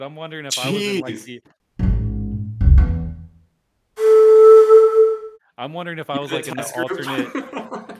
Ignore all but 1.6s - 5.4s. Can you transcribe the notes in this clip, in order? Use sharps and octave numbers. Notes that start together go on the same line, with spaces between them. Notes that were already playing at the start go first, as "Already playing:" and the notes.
A1 G#2
F1 C#2
E2
A4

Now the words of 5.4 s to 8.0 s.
I'm wondering if I was like in the alternate.